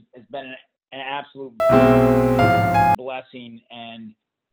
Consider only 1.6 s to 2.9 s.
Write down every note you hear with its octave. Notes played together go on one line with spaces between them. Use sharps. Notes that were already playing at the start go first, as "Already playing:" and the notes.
Already playing: E5
B1 B2 G#3 C4
A1 G#2 F3 F5
G#5